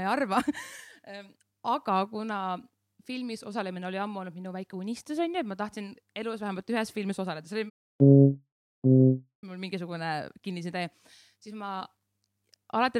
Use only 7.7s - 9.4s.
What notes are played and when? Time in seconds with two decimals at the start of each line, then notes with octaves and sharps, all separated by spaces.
8.00 C#3
8.84 C3